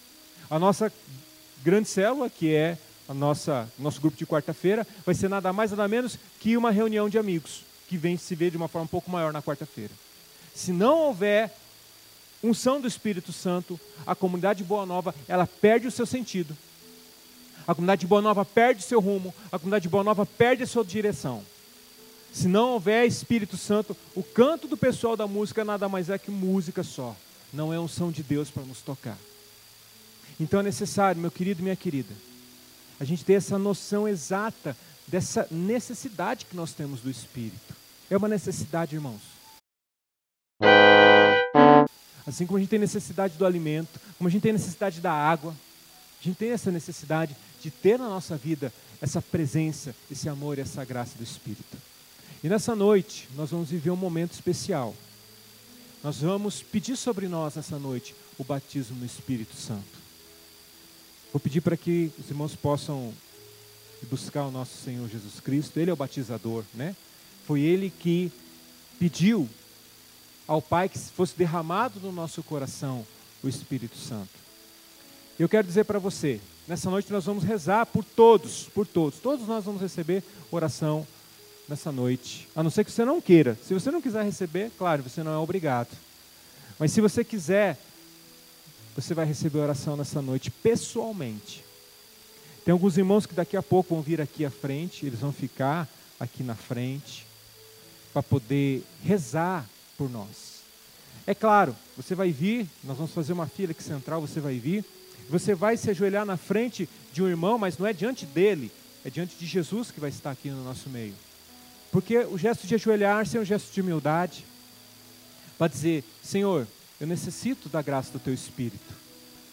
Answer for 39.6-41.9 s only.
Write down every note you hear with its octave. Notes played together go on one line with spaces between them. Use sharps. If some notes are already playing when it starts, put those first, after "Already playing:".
G#2 B4 G5
D3 B3 C#4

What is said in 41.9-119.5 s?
Assim como a gente tem necessidade do alimento, como a gente tem necessidade da água, a gente tem essa necessidade de ter na nossa vida essa presença, esse amor e essa graça do Espírito. E nessa noite, nós vamos viver um momento especial. Nós vamos pedir sobre nós nessa noite o batismo no Espírito Santo. Vou pedir para que os irmãos possam buscar o nosso Senhor Jesus Cristo. Ele é o batizador, né? Foi ele que pediu ao Pai que fosse derramado no nosso coração o Espírito Santo. Eu quero dizer para você, nessa noite nós vamos rezar por todos, por todos. Todos nós vamos receber oração nessa noite, a não ser que você não queira. Se você não quiser receber, claro, você não é obrigado. Mas se você quiser, você vai receber oração nessa noite pessoalmente. Tem alguns irmãos que daqui a pouco vão vir aqui à frente, eles vão ficar aqui na frente para poder rezar por nós. É claro, você vai vir, nós vamos fazer uma fila aqui central, você vai vir, você vai se ajoelhar na frente de um irmão, mas não é diante dele, é diante de Jesus que vai estar aqui no nosso meio. Porque o gesto de ajoelhar-se é um gesto de humildade, para dizer: Senhor, eu necessito da graça do teu Espírito.